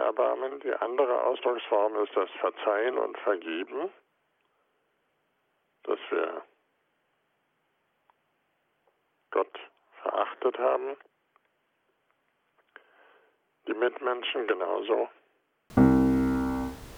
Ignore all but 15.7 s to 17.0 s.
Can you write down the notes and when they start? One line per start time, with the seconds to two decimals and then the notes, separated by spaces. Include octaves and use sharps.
15.77 C2